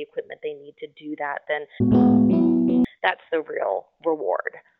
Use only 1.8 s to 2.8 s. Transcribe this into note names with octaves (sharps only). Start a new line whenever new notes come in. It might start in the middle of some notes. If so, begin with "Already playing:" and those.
Already playing: A2 G#3 B3 F#4
A2 G#3 B3 F#4
F#3 B3 E4
F#3 B3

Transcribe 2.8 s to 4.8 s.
that's the real reward